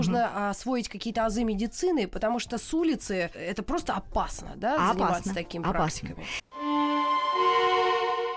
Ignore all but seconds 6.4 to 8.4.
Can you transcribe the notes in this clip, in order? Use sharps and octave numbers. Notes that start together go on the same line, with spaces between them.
D4 C6
F#4 A#4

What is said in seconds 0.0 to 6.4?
нужно освоить какие-то азы медицины, потому что с улицы это просто опасно, да, опасно, заниматься такими опасно. практиками.